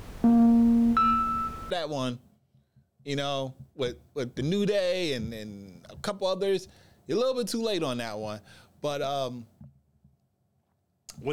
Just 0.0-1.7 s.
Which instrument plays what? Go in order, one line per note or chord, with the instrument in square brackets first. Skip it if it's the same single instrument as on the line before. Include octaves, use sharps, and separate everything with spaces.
[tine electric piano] A#3
E6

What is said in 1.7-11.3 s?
that one. You know, with with the New Day and, and a couple others, you're a little bit too late on that one. But um, what